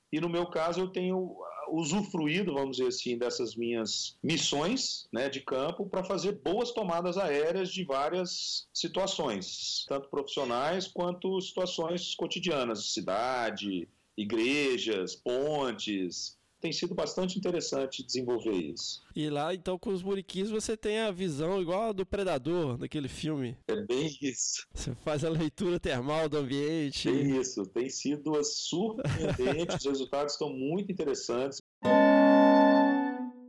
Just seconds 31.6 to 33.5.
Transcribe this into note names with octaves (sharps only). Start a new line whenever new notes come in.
G#3 B3 C#4 A5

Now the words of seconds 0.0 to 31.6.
e no meu caso eu tenho usufruído, vamos dizer assim, dessas minhas missões né, de campo para fazer boas tomadas aéreas de várias situações, tanto profissionais quanto situações cotidianas, cidade, igrejas, pontes, tem sido bastante interessante desenvolver isso. E lá, então, com os muriquis, você tem a visão igual a do Predador, daquele filme. É bem isso. Você faz a leitura termal do ambiente. É isso, tem sido surpreendente, os resultados estão muito interessantes.